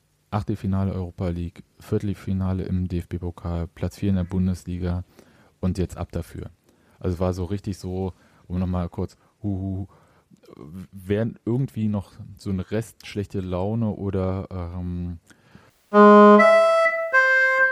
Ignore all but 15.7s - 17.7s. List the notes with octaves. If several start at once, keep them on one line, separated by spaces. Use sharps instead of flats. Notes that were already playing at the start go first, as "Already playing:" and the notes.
G#3
E5
C5